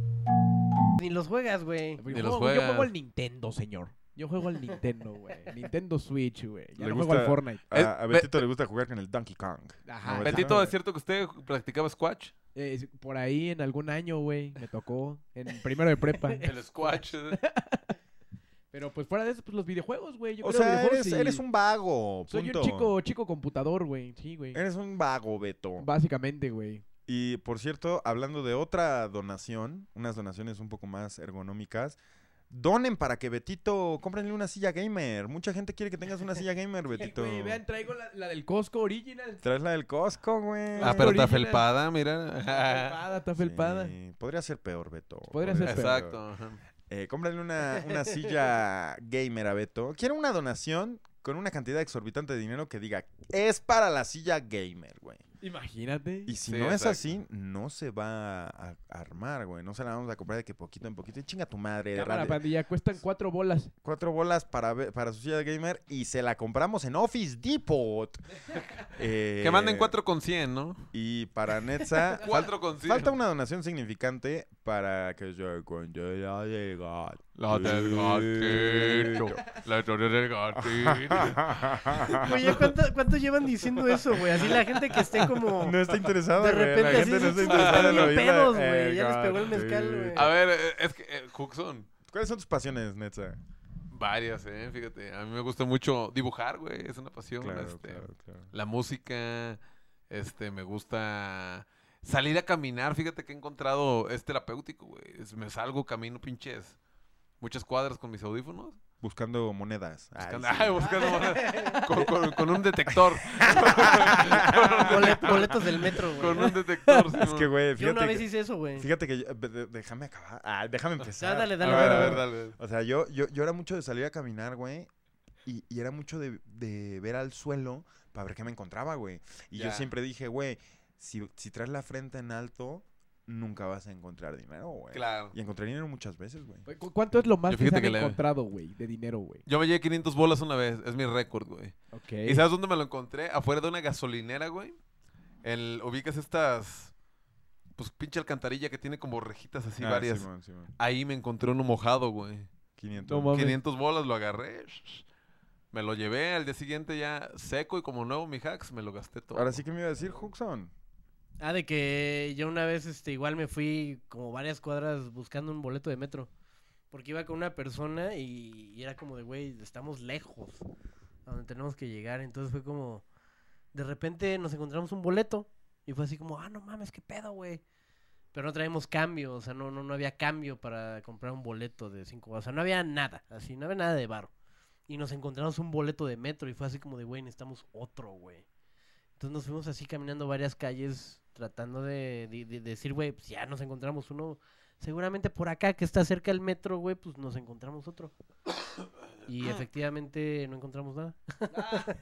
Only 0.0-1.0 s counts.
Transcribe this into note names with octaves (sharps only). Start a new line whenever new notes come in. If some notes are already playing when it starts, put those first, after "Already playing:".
Already playing: A#2
A#2 F3 A#3 F#5 G#5
G#5
A2 F3 G#3 B3 G5 A5